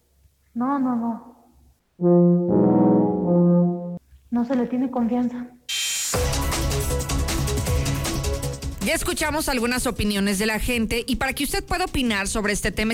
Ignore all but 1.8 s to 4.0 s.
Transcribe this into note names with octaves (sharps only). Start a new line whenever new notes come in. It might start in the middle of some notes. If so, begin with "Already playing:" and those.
F3
E2 G#2 B2 F#3
F3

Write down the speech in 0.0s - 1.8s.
No, no, no.